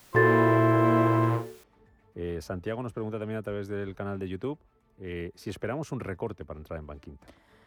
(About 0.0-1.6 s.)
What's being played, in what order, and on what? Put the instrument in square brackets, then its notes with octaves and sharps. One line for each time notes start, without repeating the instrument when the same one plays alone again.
[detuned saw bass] A#2 [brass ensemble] E4 [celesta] F#4 A4 A6 [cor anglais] C5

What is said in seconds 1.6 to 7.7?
eh, Santiago nos pregunta también a través del canal de YouTube eh, si esperamos un recorte para entrar en Bankinter.